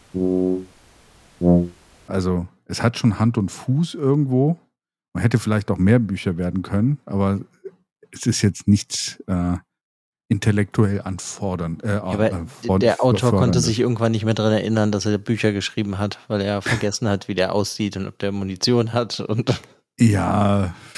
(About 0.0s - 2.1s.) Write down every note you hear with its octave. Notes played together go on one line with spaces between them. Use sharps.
F#2
F2